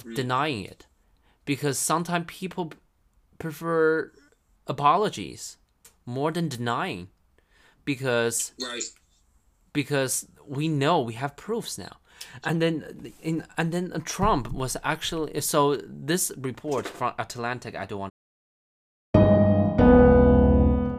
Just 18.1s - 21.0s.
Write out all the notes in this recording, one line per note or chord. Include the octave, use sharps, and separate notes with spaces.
G2 E3 G#3 D#5
F1 C#2 B3